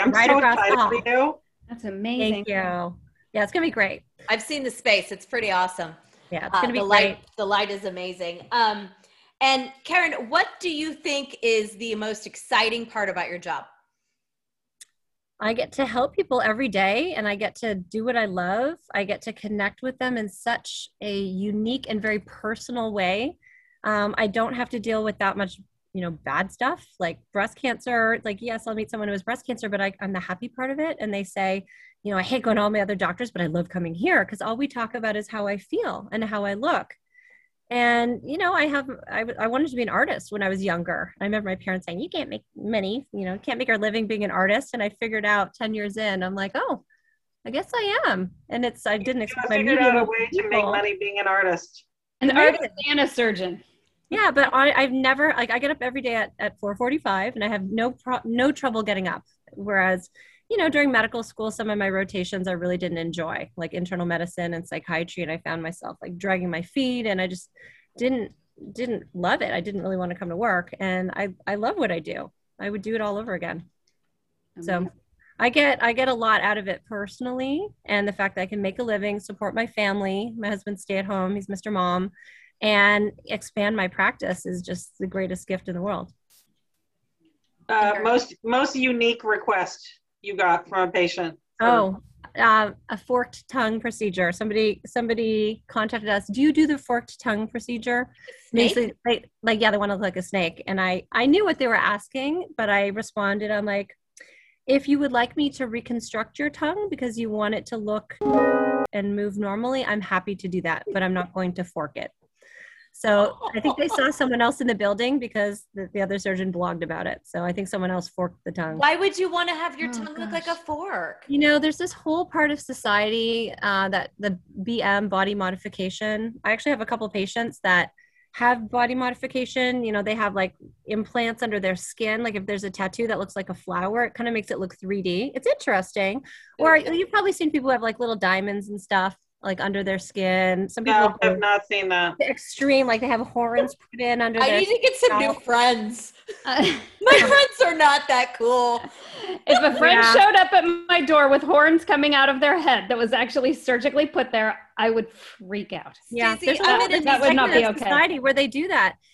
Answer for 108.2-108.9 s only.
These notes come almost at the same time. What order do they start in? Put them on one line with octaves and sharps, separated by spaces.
G#4 C#4 C4 D#5 B4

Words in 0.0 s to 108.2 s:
I'm Right so across the excited hall. for you. That's amazing. Thank you. Yeah, it's gonna be great. I've seen the space. It's pretty awesome. Yeah, it's Uh, gonna be the great. light the light is amazing um and karen what do you think is the most exciting part about your job I get to help people every day and I get to do what I love. I get to connect with them in such a unique and very personal way. Um, I don't have to deal with that much, you know, bad stuff like breast cancer. Like, yes, I'll meet someone who has breast cancer, but I, I'm the happy part of it. And they say, you know, I hate going to all my other doctors, but I love coming here because all we talk about is how I feel and how I look. And you know, I have I, I wanted to be an artist when I was younger. I remember my parents saying, "You can't make money, you know, can't make our living being an artist." And I figured out ten years in, I'm like, "Oh, I guess I am." And it's I didn't expect my figured out a medium way to make money being an artist. An Amazing. artist and a surgeon. Yeah, but I, I've never like I get up every day at at 4:45, and I have no pro- no trouble getting up. Whereas, you know, during medical school, some of my rotations I really didn't enjoy, like internal medicine and psychiatry, and I found myself like dragging my feet, and I just didn't didn't love it. I didn't really want to come to work, and I I love what I do. I would do it all over again. So I get I get a lot out of it personally, and the fact that I can make a living, support my family. My husband stay at home; he's Mr. Mom, and expand my practice is just the greatest gift in the world. Uh, most most unique request you got from a patient. Oh, uh, a forked tongue procedure. Somebody somebody contacted us. Do you do the forked tongue procedure? Snake? Basically, like, like yeah, they want to look like a snake. And I I knew what they were asking, but I responded. I'm like, if you would like me to reconstruct your tongue because you want it to look